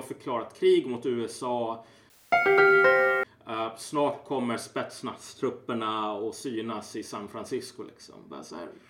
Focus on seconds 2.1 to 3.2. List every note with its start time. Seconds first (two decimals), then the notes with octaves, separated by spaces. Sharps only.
2.32 F5 C#7
2.46 G4
2.58 G4 F6
2.84 C5 A#6